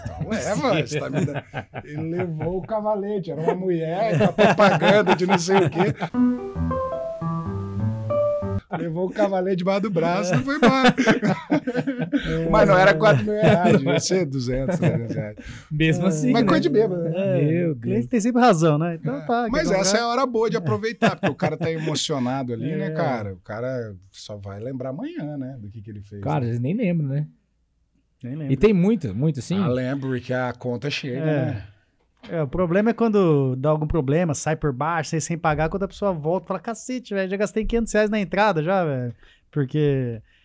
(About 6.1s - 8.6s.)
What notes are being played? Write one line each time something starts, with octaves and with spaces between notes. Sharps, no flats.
B3
G4
E2
C5
E5
E3
G2
A2
D5
G2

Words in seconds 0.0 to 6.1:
Então leva, você tá me dando- Ele levou o cavalete, era uma mulher com a propaganda de não sei o quê.